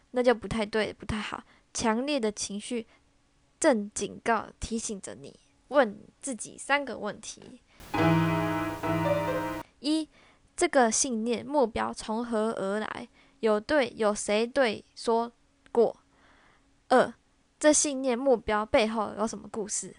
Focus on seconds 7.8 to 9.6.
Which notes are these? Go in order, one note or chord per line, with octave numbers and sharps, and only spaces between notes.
G#2 E3 G#5
G#2 E3 E5
D5
C5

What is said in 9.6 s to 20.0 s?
一。这个信念目标从何而来？有对有谁对说过？二，这信念目标背后有什么故事？